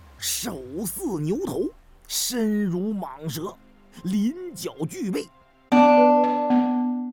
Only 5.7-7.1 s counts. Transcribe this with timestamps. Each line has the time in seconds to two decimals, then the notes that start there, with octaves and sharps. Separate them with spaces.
5.72 B3 D4
5.97 B4
6.24 D5
6.50 B3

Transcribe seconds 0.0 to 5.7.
手似牛头，身如蟒蛇，鳞角俱备。